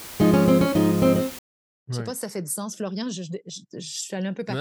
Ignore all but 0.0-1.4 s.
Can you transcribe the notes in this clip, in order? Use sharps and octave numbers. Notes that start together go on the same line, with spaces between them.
G#2 F3 G#3 D#4
C#4
C4
C#4
G#2 F3 G#3 D#4
C4
C4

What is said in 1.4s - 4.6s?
Je sais pas si ça fait du sens, Florian. Je, suis allée un peu partout.